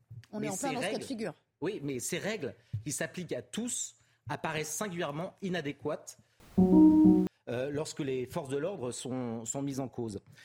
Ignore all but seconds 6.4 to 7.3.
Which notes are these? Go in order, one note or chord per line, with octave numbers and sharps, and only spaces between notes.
F#3
D#4
D#4
F#3